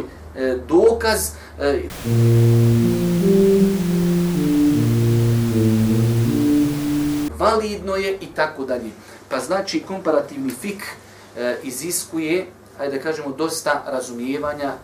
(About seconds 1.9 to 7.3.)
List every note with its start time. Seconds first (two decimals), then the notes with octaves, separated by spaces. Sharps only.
2.05 A#2
2.83 F3
3.21 G3
3.59 F3
4.35 D3
4.74 A#2
5.50 A2
5.89 A#2
6.26 D3
6.65 D3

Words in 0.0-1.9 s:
e, dokaz, e,